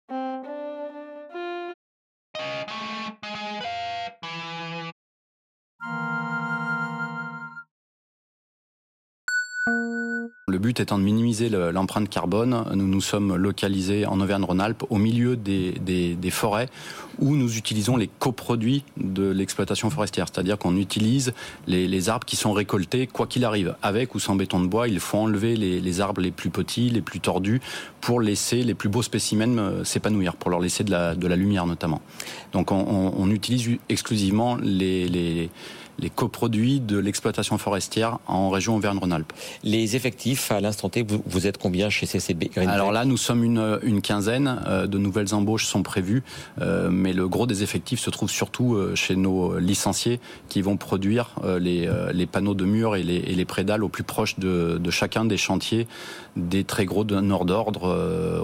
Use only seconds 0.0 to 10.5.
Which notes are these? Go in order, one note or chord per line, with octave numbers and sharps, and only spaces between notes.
C4
D4
D4
F4
C#4 D#5
G#3 A3
G#3
G#3
B4 F5
E3
D#3 E3 A#3 A#5 C6 F6
F#6
A#3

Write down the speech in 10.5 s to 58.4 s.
Le but étant de minimiser l'empreinte carbone, nous nous sommes localisés en Auvergne-Rhône-Alpes, au milieu des, des, des, forêts, où nous utilisons les coproduits de l'exploitation forestière, c'est-à-dire qu'on utilise les, arbres qui sont récoltés, quoi qu'il arrive, avec ou sans béton de bois. Il faut enlever les, arbres les plus petits, les plus tordus, pour laisser les plus beaux spécimens euh, s'épanouir, pour leur laisser de la, lumière notamment. Donc on, on, on utilise exclusivement les, les les coproduits de l'exploitation forestière en région Auvergne-Rhône-Alpes. Les effectifs, à l'instant T, vous, vous, êtes combien chez CCB Green Alors là, nous sommes une, une quinzaine. Euh, de nouvelles embauches sont prévues, euh, mais le gros des effectifs se trouve surtout euh, chez nos licenciés qui vont produire les, les panneaux de mur et les, et les prédales au plus proche de, de chacun des chantiers des très gros donneurs d'ordre.